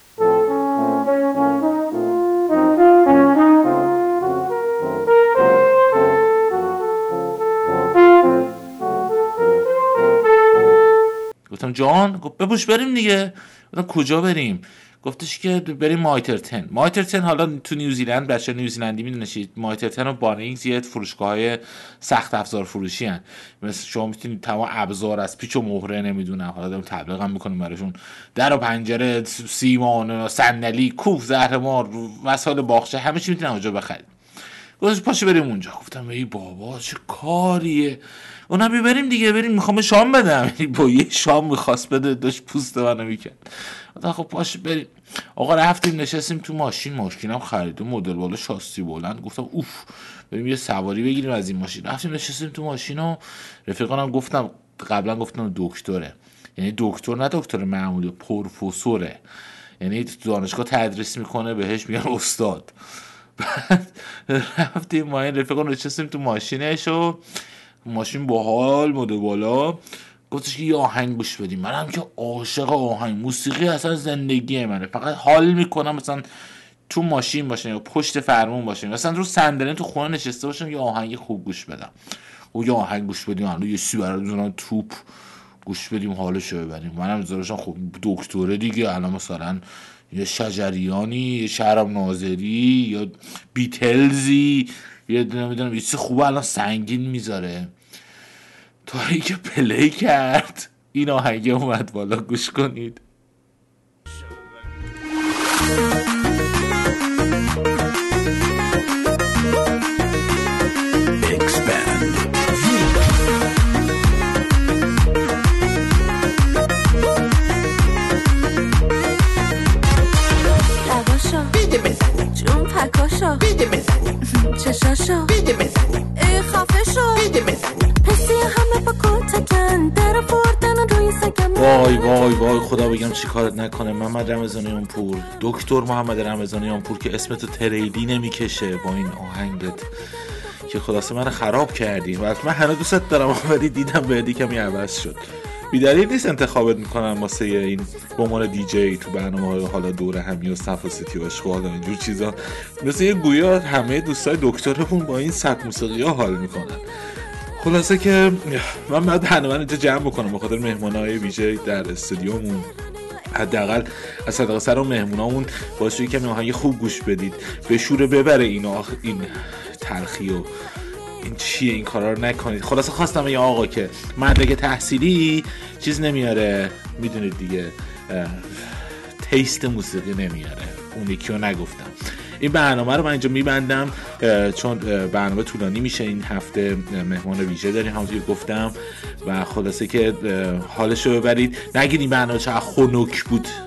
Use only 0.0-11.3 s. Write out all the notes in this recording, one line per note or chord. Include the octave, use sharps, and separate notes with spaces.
A2 F3 C4 A4
C#4
A#2 A3 C4
C#4
A2 F3 A#3 C#4
D#4
A#2 A3 C4 F4
F#2 F3 C4 D#4
F4
A#2 F#3 A#3 C#4
D#4
C#2 C#3 A3 C4 F4
F2 C#3 A3 C4 F#4
A#4
F#2 D#3 A3 C4
A#4
C#2 C3 F#3 A#3 C5
F#2 C#3 A3 C4 A4
F#2 F3 A#3 F#4
A4
C#2 C#3 F3
A4
F2 C#3 F#3 C4
F4
A2 F3 C4
C#2 C3 F#3 A3 F#4
A4
F#2 F3 C4 A#4
C5
A#2 F#3 A3 C4 A#4
A4
C2 A#2 F#3 A4